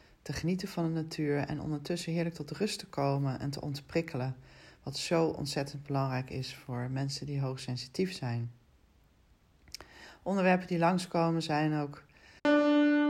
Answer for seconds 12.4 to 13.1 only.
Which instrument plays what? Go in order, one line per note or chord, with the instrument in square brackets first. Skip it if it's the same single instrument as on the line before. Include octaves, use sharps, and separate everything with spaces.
[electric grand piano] D4